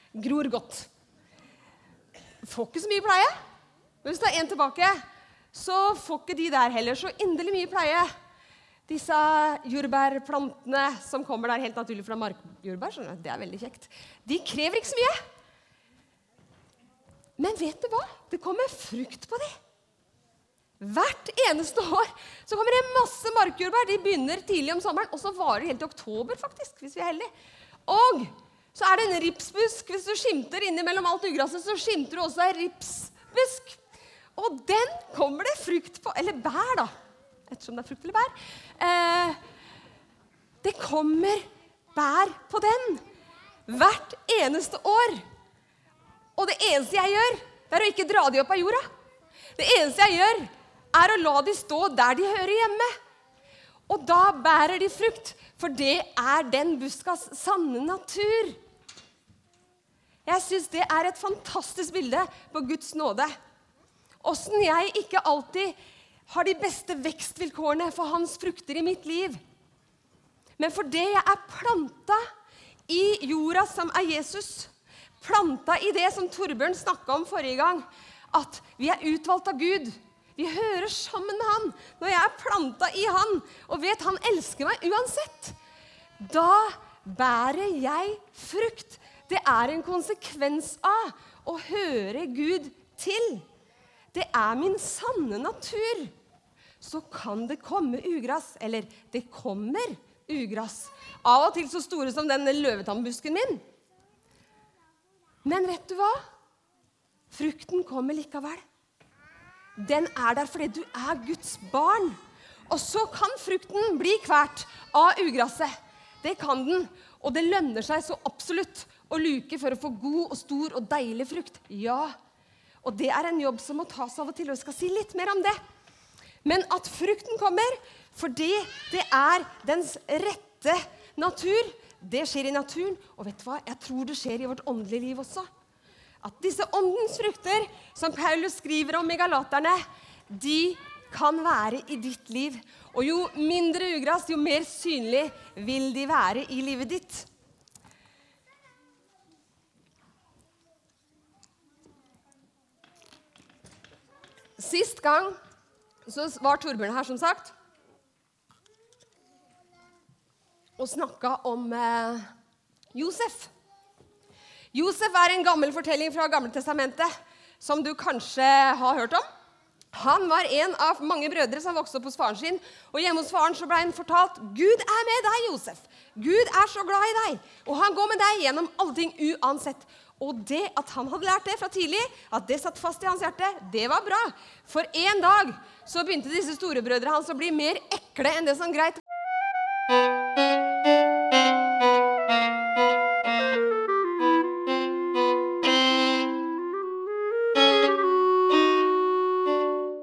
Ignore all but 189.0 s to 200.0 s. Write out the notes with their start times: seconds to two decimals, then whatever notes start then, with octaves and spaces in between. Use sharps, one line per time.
189.09 F5
189.25 F#5
189.41 G5
189.53 F#5
189.66 G5
189.89 B3
190.36 C#4 F#5
190.84 D4
191.32 C4 F#5
191.80 B3
192.18 E5
192.28 A#3 F5
192.76 B3
193.24 A#3 F5
193.39 C5
193.55 A#4
193.71 A4
193.88 G4
194.04 F4
194.20 B3 E4
194.43 F4
194.67 C4
195.15 B3
195.63 C4 E4
195.87 E4
196.58 F4
196.73 G4
196.83 F#4
197.07 G#4
197.31 A#4
197.55 C#4 A4
197.71 G#4
197.87 G4
197.97 G4
198.03 F#4
198.50 D#4
199.46 D4